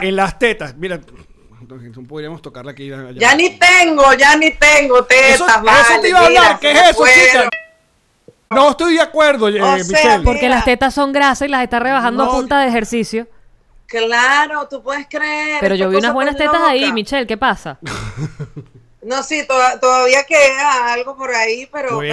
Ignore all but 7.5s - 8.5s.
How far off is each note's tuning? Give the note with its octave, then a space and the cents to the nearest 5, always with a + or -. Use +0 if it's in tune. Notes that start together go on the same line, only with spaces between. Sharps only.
E5 -30